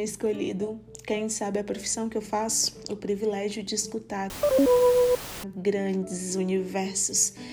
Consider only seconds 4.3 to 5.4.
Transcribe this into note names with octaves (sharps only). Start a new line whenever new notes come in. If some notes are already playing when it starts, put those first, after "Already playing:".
D5
C5
C#4
B4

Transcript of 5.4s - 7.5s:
grandes universos